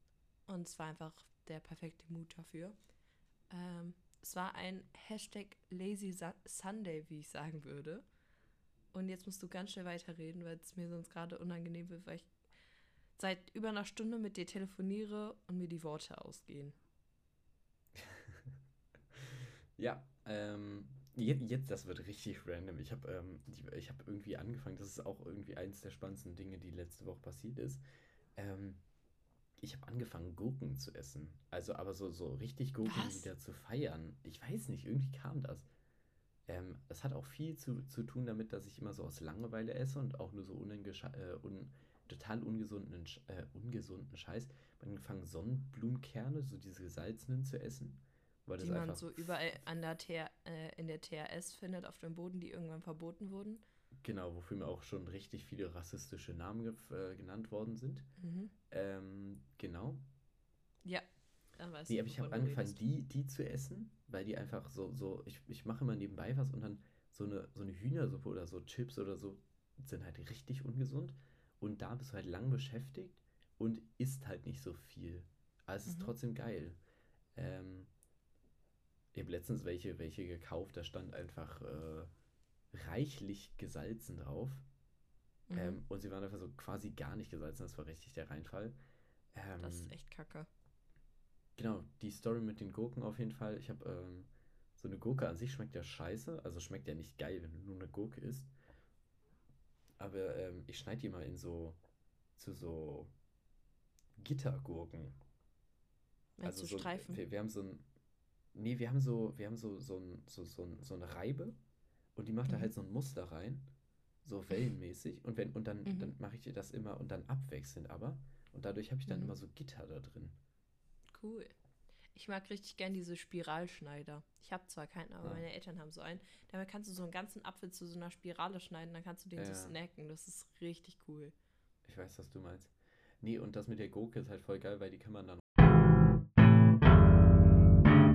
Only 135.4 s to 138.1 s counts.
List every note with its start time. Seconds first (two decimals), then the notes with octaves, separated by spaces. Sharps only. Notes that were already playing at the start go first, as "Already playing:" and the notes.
135.58 G#1 C3 E3
136.37 A2 C3 E3
136.82 G1 E2 G2 D3
137.85 D2 G2 C#3